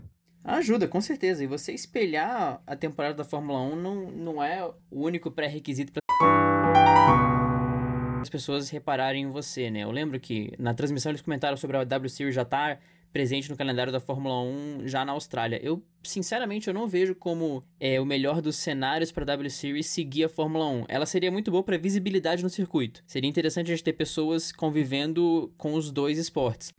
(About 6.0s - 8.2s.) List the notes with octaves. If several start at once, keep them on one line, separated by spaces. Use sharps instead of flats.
B5
G2 E3 C#6
G2 E3
G5
A#5
B5
C#2 B2 C#6